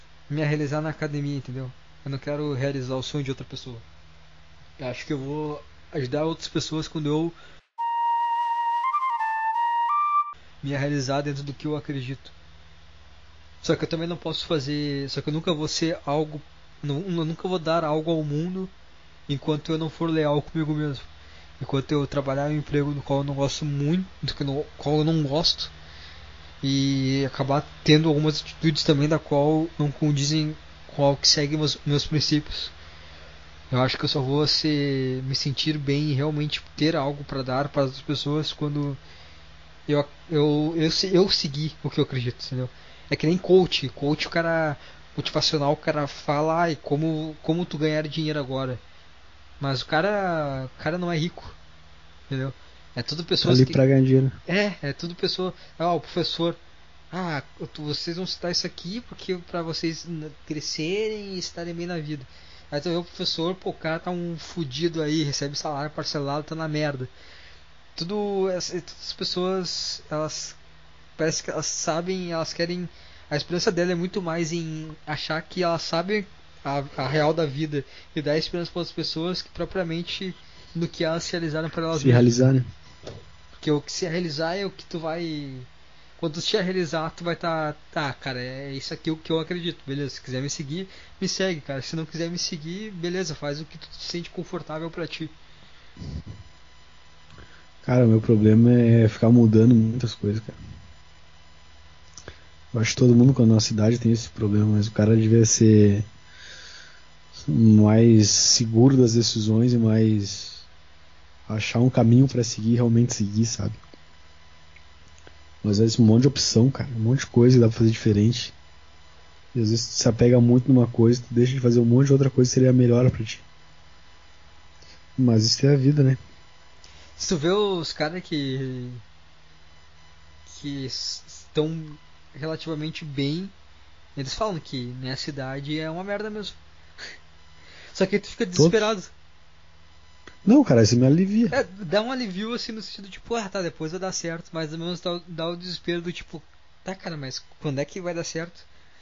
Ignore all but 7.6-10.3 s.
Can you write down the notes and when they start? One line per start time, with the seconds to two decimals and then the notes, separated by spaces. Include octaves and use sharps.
7.78 A#5
8.84 C6
8.93 D6
9.01 C6
9.10 A#5
9.19 A5
9.54 A#5
9.89 D6